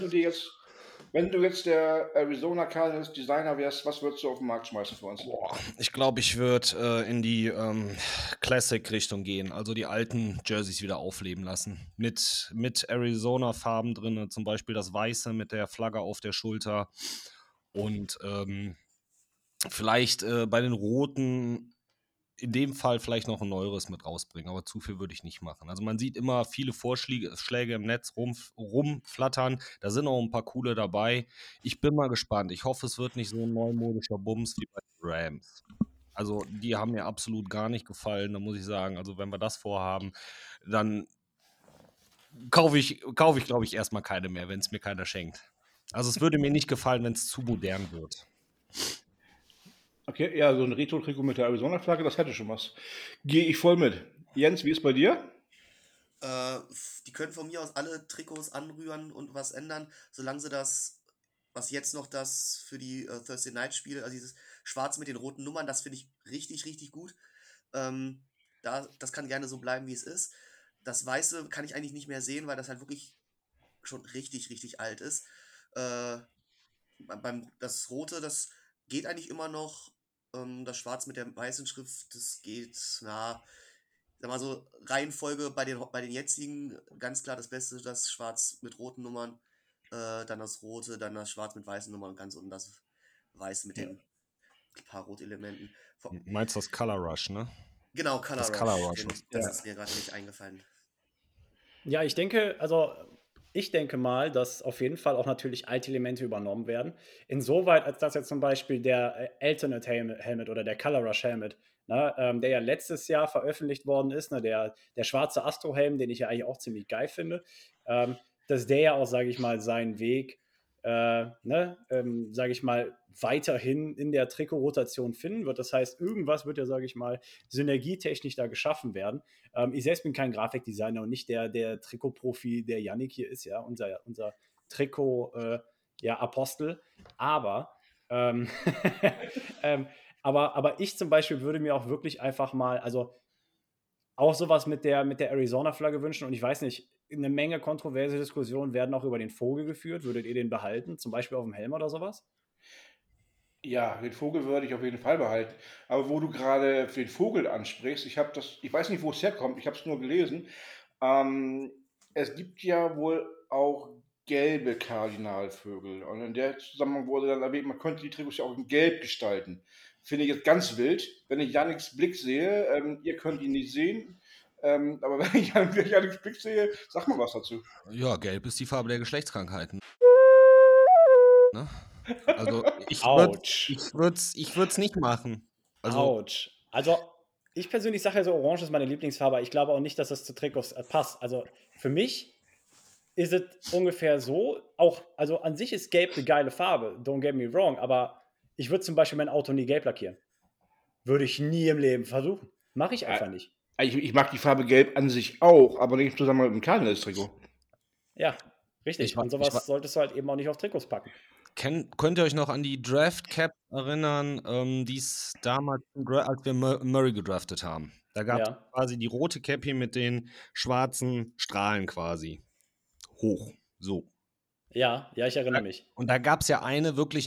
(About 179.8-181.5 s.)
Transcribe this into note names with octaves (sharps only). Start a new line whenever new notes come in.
B4
C5
F#5
E5
C5
B4